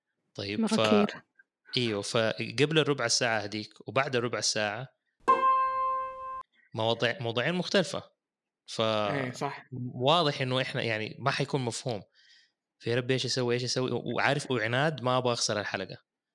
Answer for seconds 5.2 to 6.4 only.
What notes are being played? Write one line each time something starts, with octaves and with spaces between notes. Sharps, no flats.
C5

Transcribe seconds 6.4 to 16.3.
مواضيع موضوعين مختلفة. ف إيه صح. واضح إنه إحنا يعني ما حيكون مفهوم. في ربي إيش أسوي إيش أسوي؟ وعارف وعناد ما أبغى أخسر الحلقة.